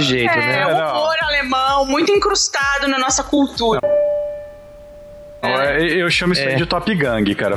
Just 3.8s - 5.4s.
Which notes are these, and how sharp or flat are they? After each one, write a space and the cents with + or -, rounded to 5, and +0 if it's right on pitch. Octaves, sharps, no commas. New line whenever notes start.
D5 +0 G#5 +0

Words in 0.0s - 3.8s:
jeito, É, né? o não. humor alemão, muito incrustado na nossa cultura.